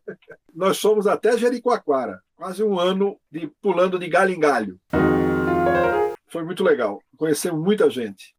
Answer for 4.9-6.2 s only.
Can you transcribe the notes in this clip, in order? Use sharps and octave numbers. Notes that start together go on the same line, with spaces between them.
F2 D#3 G#3 D#4 F#4
F4
C#5
C5
A#4
G#4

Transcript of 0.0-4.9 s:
Nós fomos até Jericoacoara, quase um ano de pulando de galho em galho.